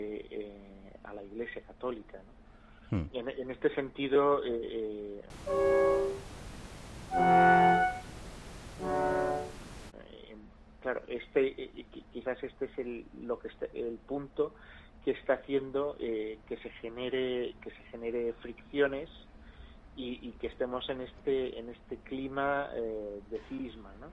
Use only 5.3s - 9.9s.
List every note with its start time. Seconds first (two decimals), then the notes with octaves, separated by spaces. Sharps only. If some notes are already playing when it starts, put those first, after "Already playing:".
5.47 G2 E3 G3 C#5
7.13 F2 C3 F3 F#5
8.80 F#2 D3 F#3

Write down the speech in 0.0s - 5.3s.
a la Iglesia Católica, ¿no? Hmm. en, en, este sentido,